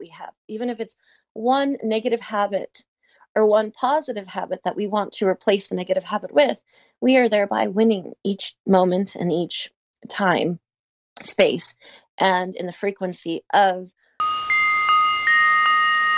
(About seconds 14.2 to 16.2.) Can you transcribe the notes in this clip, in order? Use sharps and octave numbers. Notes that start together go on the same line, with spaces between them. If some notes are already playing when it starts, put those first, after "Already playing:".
Already playing: D#6
C7
D#6
A#6
D#6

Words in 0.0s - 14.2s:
we have, even if it's one negative habit or one positive habit that we want to replace the negative habit with, we are thereby winning each moment and each time, space, and in the frequency of